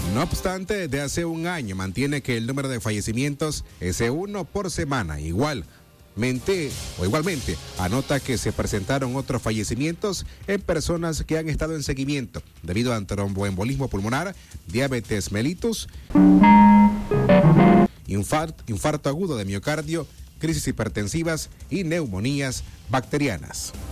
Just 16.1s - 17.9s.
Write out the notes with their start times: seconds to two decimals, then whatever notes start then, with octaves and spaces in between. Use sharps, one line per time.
16.15 F#3 D4
16.41 G#3 A#5
17.11 C2 B2 G#4
17.29 F#3 B3 D5
17.43 D#3 F3
17.56 D#3 F#3 G#3 B3 F4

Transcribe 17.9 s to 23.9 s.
infarto, infarto agudo de miocardio, crisis hipertensivas y neumonías bacterianas.